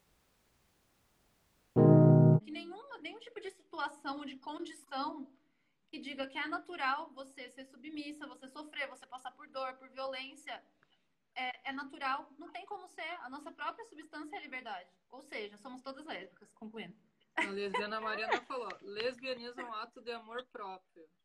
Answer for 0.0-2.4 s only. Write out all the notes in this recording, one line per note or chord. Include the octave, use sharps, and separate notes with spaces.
B2 D#3 G#3